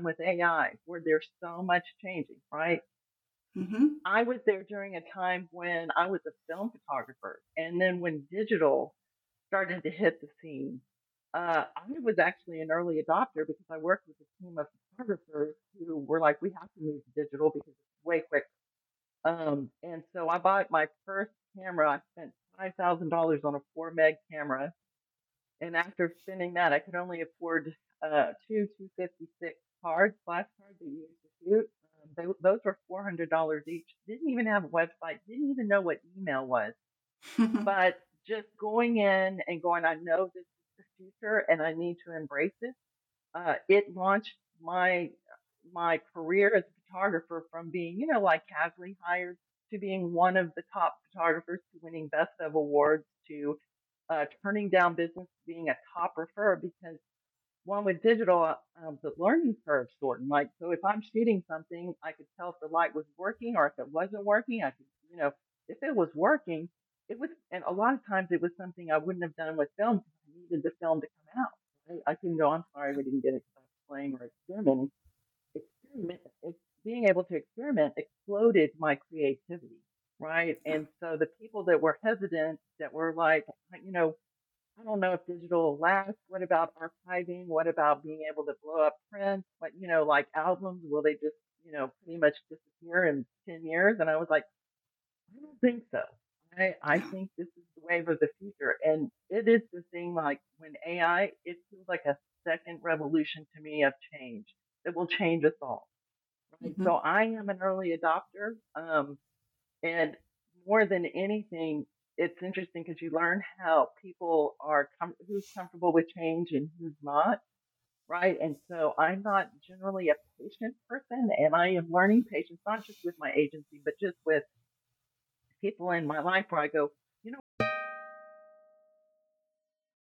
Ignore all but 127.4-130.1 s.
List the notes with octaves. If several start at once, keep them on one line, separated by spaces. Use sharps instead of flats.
D#5 G5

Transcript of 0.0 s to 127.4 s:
with AI, where there's so much changing, right? Mm-hmm. I was there during a time when I was a film photographer, and then when digital started to hit the scene, uh, I was actually an early adopter because I worked with a team of photographers who were like, "We have to move to digital because it's way quicker." Um, and so I bought my first camera. I spent $5,000 on a 4 meg camera. And after spending that, I could only afford uh, two 256 cards, flash cards that you use to shoot. Um, they, those were $400 each. Didn't even have a website, didn't even know what email was. but just going in and going, I know this future and I need to embrace it. Uh, it launched my my career as a photographer from being, you know, like casually hired to being one of the top photographers to winning best of awards to uh, turning down business being a top referrer because one with digital uh, um, the learning curve shortened like so if i'm shooting something i could tell if the light was working or if it wasn't working i could you know if it was working it was and a lot of times it was something i wouldn't have done with film needed the film to come out right? i couldn't go i'm sorry we didn't get it playing or experimenting experiment being able to experiment exploded my creativity, right? And so the people that were hesitant, that were like, you know, I don't know if digital will last. What about archiving? What about being able to blow up prints? What, you know, like albums, will they just, you know, pretty much disappear in 10 years? And I was like, I don't think so. I, I think this is the wave of the future. And it is the thing like when AI, it feels like a second revolution to me of change that will change us all. Mm-hmm. So I am an early adopter. Um, and more than anything, it's interesting because you learn how people are, com- who's comfortable with change and who's not. Right. And so I'm not generally a patient person and I am learning patience, not just with my agency, but just with people in my life where I go, you know